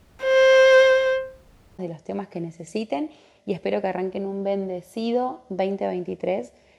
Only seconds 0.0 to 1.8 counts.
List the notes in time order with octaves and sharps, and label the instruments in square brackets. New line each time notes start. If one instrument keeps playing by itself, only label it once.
[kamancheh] C5